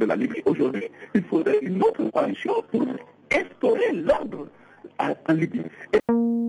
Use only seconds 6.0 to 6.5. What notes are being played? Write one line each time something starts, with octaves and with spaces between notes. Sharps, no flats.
A#3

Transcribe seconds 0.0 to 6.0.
la Libye. Aujourd'hui, il faudrait une autre coalition pour instaurer l'ordre en Libye. Et